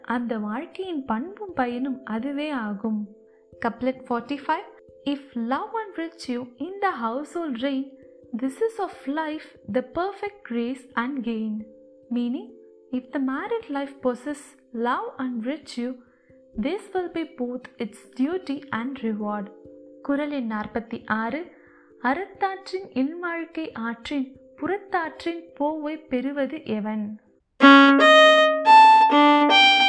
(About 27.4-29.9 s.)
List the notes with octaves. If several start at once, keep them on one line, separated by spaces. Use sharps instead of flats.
C#4
D#5
A5
D4
G5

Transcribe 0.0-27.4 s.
அந்த வாழ்க்கையின் பண்பும் பயனும் அதுவே ஆகும். Couplet forty five if love and virtue in the household reign this is of life the perfect grace and gain meaning if the married life possess love and virtue this will be both its duty and reward குரல் எண் நாற்பத்தி ஆறு அறத்தாற்றின் இல்வாழ்க்கை ஆற்றின் புறத்தாற்றின் போவை பெறுவது எவன்?